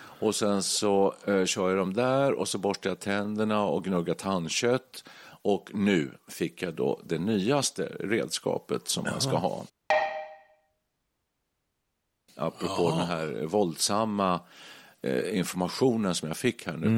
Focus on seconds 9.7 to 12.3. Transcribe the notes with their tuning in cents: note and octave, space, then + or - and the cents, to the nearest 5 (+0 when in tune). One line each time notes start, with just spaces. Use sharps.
D#5 +0 G5 +0